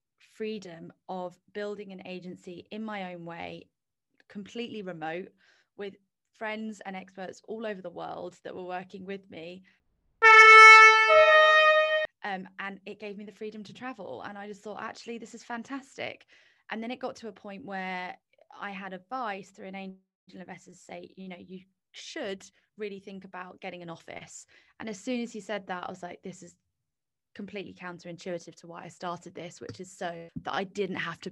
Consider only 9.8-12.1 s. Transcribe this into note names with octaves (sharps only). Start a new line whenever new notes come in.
A4
D#5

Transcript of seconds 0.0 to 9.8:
freedom of building an agency in my own way completely remote with friends and experts all over the world that were working with me